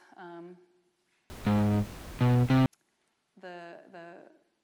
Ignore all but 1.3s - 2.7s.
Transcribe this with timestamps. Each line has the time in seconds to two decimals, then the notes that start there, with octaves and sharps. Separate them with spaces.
1.47 G#2
2.21 B2
2.50 C3